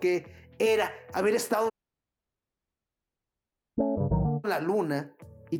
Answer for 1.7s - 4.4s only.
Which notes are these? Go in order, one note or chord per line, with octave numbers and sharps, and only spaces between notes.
A3 C#4
G2 C#3
B1 A2 D#3 F#3
D3 A#3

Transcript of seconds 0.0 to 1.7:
que era haber estado